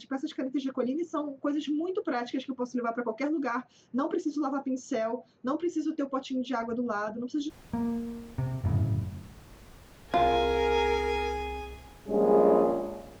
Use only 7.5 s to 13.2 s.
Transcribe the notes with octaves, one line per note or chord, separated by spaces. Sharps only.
A#3
C3
G1 F#2 A2 C#3
C2 C4 F4 G#4 A#4 G#5
A#1 G3 G#3 C#4 G#4